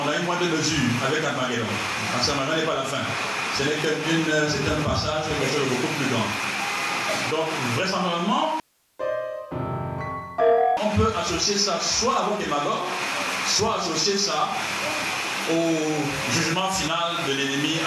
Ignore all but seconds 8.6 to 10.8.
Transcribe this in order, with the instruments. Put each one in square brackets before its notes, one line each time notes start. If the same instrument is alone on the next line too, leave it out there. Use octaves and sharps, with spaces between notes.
[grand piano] C5 D5 D#5
G#1 F2 C3
C#6 B6
[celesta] A#4 E5 F5 [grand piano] D6 G#6
[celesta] F#5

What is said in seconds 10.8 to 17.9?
on peut associer ça soit à Magog, soit associer ça au jugement final de l'ennemi